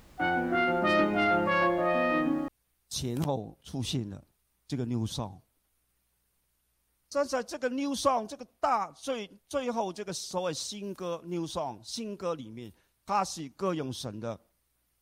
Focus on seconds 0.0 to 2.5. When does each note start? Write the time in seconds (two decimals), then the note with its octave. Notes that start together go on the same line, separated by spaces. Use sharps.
0.19 F2 F#5
0.36 B3
0.51 F#4 F5
0.67 F3
0.82 G#2 D#5
0.99 G#3
1.14 G#2 F5
1.31 F3
1.46 F3 C#5
1.62 F4
1.78 F3 D#5
1.94 B3
2.10 D#3
2.26 C#4